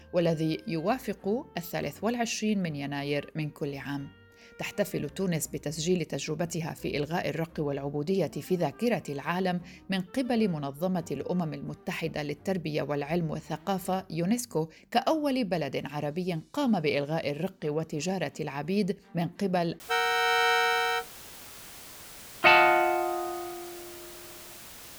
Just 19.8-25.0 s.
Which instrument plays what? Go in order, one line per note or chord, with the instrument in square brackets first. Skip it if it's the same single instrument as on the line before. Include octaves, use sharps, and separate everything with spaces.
[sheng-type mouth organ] A#4 F#5 E6 G6
[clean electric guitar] F4 D#5 F#5 A5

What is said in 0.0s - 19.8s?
والذي يوافق الثالث والعشرين من يناير من كل عام. تحتفل تونس بتسجيل تجربتها في إلغاء الرق والعبودية في ذاكرة العالم من قبل منظمة الأمم المتحدة للتربية والعلم والثقافة يونسكو كأول بلد عربي قام بإلغاء الرق وتجارة العبيد من قبل